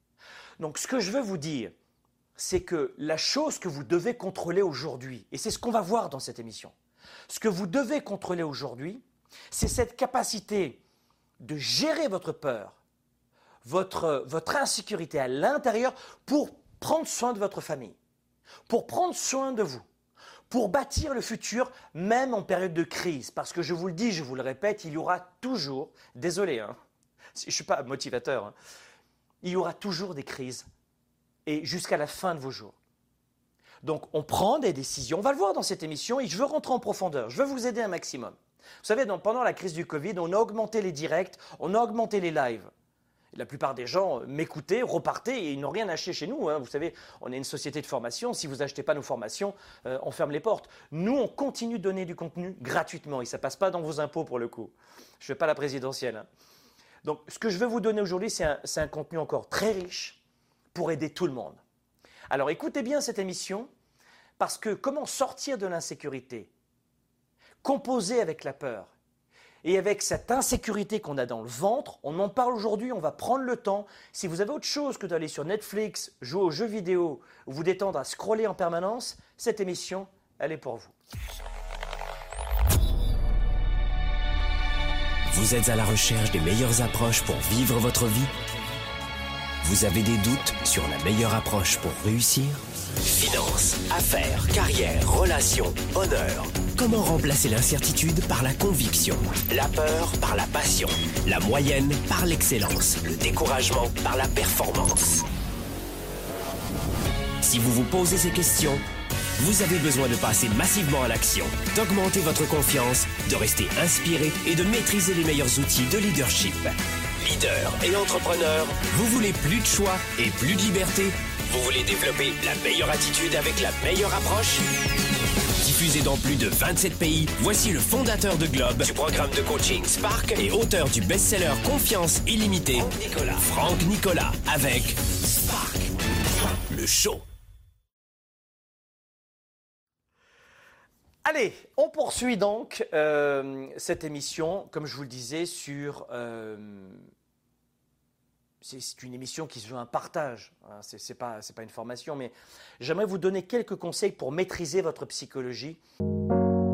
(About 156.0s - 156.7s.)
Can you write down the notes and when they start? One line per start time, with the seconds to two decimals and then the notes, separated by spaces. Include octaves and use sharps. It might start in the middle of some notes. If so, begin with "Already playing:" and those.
Already playing: F#2 D#3 G#3 F#4 A#4
156.30 F#2 F#3 A#3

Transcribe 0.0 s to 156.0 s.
Donc, ce que je veux vous dire, c'est que la chose que vous devez contrôler aujourd'hui, et c'est ce qu'on va voir dans cette émission, ce que vous devez contrôler aujourd'hui, c'est cette capacité de gérer votre peur, votre, insécurité à l'intérieur pour prendre soin de votre famille, pour prendre soin de vous, pour bâtir le futur même en période de crise. Parce que je vous le dis, je vous le répète, il y aura toujours, désolé, hein, je ne suis pas motivateur, hein, il y aura toujours des crises et jusqu'à la fin de vos jours. Donc on prend des décisions, on va le voir dans cette émission, et je veux rentrer en profondeur, je veux vous aider un maximum. Vous savez, pendant la crise du Covid, on a augmenté les directs, on a augmenté les lives. La plupart des gens m'écoutaient, repartaient et ils n'ont rien acheté chez nous. Hein. Vous savez, on est une société de formation. Si vous n'achetez pas nos formations, euh, on ferme les portes. Nous, on continue de donner du contenu gratuitement et ça passe pas dans vos impôts pour le coup. Je ne fais pas la présidentielle. Hein. Donc, ce que je veux vous donner aujourd'hui, c'est un contenu encore très riche pour aider tout le monde. Alors, écoutez bien cette émission parce que comment sortir de l'insécurité, composer avec la peur et avec cette insécurité qu'on a dans le ventre, on en parle aujourd'hui, on va prendre le temps. Si vous avez autre chose que d'aller sur Netflix, jouer aux jeux vidéo ou vous détendre à scroller en permanence, cette émission, elle est pour vous. Vous êtes à la recherche des meilleures approches pour vivre votre vie Vous avez des doutes sur la meilleure approche pour réussir? Finances, affaires, carrière, relations, honneur. Comment remplacer l'incertitude par la conviction? La peur par la passion. La moyenne par l'excellence. Le découragement par la performance. Si vous vous posez ces questions, vous avez besoin de passer massivement à l'action, d'augmenter votre confiance, de rester inspiré et de maîtriser les meilleurs outils de leadership. Leader et entrepreneur, vous voulez plus de choix et plus de liberté? Vous voulez développer la meilleure attitude avec la meilleure approche? Diffusé dans plus de 27 pays, voici le fondateur de Globe, du programme de coaching Spark et auteur du best-seller Confiance illimitée, Franck Nicolas. Franck Nicolas avec Spark, le show. Allez, on poursuit donc euh, cette émission, comme je vous le disais, sur euh, c'est une émission qui se veut un partage, hein, ce n'est pas, une formation, mais j'aimerais vous donner quelques conseils pour maîtriser votre psychologie